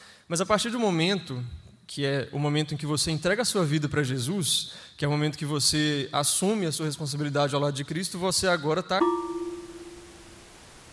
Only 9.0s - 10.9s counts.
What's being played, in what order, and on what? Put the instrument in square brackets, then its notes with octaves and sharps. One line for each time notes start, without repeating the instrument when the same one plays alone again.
[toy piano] E4 F4 D6